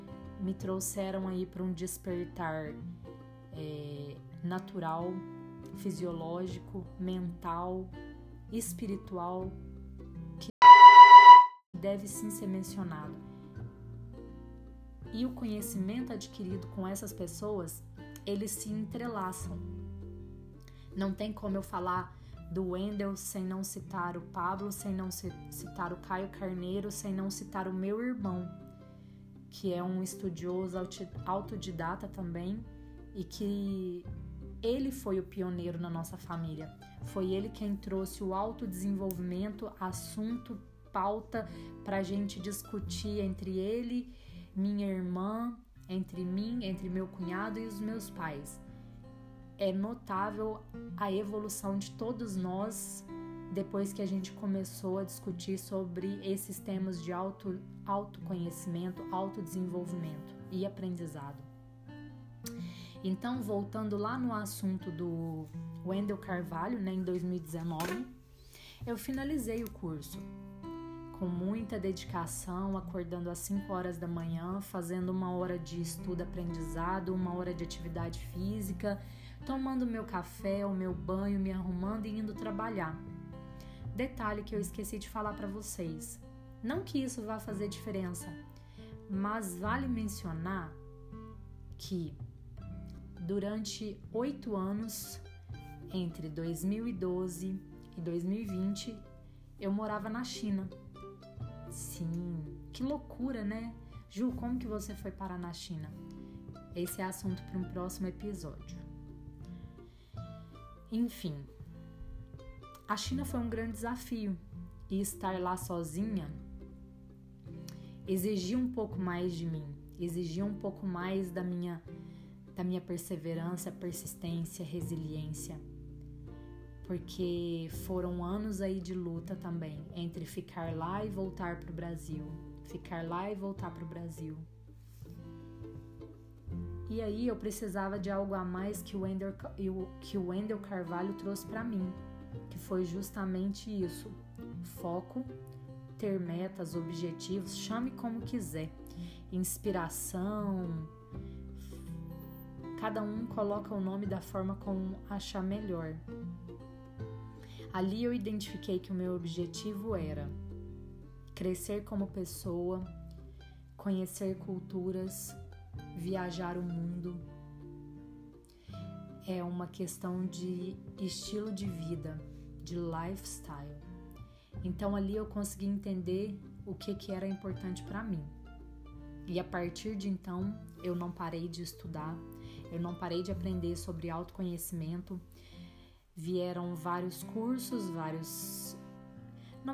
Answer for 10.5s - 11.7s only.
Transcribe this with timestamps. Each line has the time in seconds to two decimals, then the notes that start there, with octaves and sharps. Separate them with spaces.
10.62 B5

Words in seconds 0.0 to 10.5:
me trouxeram aí para um despertar é, natural, fisiológico, mental, espiritual, que